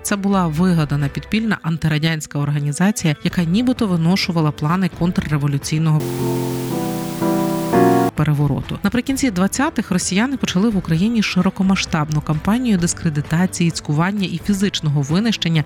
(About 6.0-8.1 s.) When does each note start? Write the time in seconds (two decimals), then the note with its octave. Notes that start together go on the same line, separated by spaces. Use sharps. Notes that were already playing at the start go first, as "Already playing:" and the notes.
Already playing: C3 F3 A3
6.19 C3 F3 A3
6.70 E3 G3 B3
7.21 E3 G3 B3
7.72 B2 F#3 A#3 C#4 F4